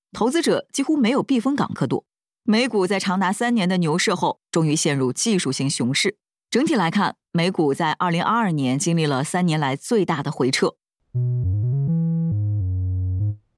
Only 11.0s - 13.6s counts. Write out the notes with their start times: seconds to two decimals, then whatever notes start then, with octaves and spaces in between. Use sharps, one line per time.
11.14 B2
11.44 F#2
11.53 G#2
11.63 B2
11.73 C#3
11.87 E3
12.32 G#2
12.61 F#2
13.19 G#2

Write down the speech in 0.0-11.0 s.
投资者几乎没有避风港可躲。美股在长达三年的牛市后，终于陷入技术性熊市。整体来看，美股在二零二二年经历了三年来最大的回撤。